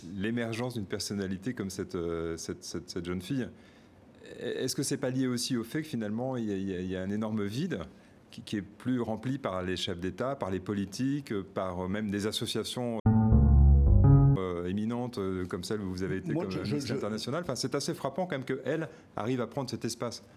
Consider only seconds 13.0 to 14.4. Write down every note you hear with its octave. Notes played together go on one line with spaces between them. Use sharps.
A2
C#2
G1
C#3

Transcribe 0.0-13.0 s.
l'émergence d'une personnalité comme cette, cette, cette, jeune fille? Est-ce que c'est pas lié aussi au fait que finalement il y a, un énorme vide qui, est plus rempli par les chefs d'État, par les politiques, par même des associations